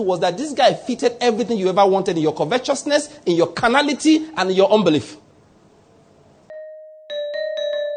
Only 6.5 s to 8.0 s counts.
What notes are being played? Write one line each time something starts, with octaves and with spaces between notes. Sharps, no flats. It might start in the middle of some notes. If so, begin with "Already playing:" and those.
Already playing: D#5
D5
D#5
D5
D5